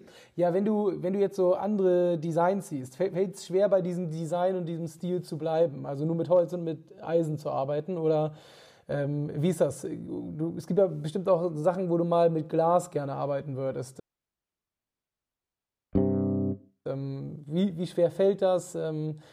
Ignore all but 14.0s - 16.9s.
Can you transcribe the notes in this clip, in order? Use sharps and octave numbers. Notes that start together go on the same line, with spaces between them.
G2 C3